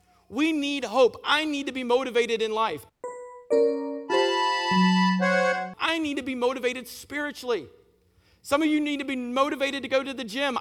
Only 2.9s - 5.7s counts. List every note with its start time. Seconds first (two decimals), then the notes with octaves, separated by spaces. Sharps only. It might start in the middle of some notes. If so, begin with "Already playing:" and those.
3.04 B4
3.50 C#4 A#4 D5
4.10 F4 G4 C5 A5 B5
4.71 F#3
5.21 C5 C#5 F#5